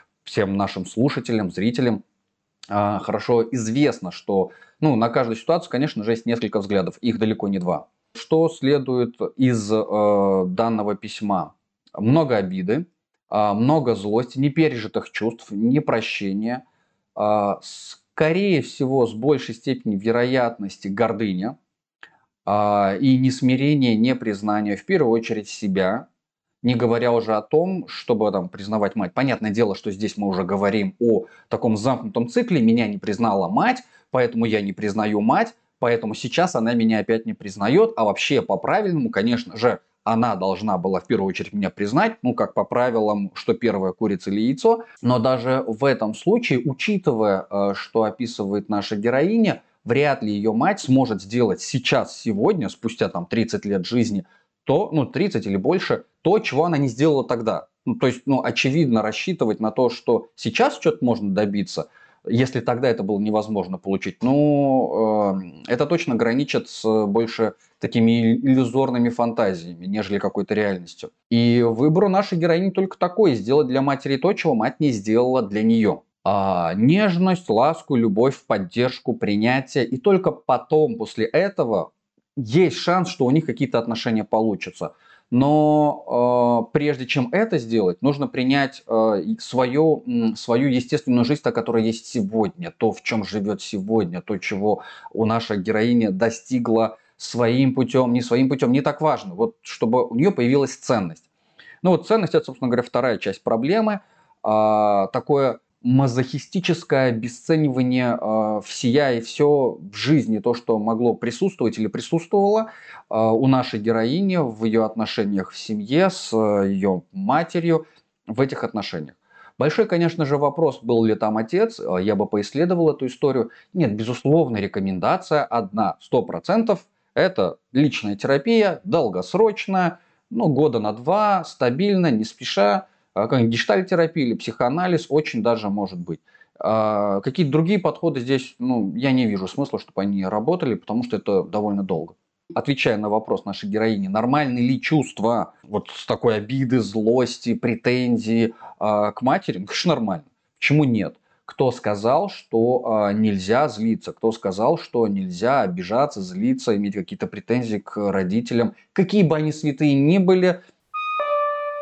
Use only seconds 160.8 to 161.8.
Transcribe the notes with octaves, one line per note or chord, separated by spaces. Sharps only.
D#6
D5